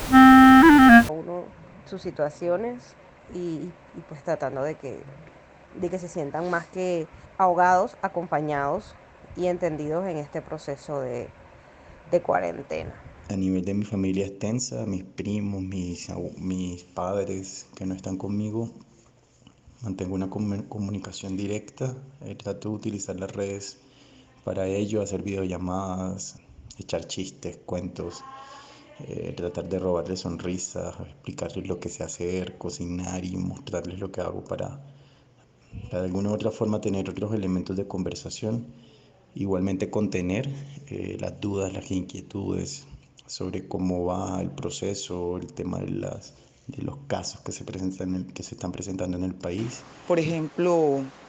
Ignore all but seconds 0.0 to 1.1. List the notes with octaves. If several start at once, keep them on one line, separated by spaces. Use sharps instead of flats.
C4
E4
D4
C4
A#3